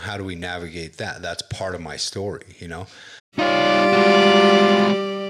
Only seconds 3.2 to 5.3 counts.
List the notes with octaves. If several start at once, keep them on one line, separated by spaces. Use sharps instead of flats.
G3 D#4 F4 G4 C#5 D5
G#3 F#4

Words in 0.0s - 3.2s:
how do we navigate that? That's part of my story. You know,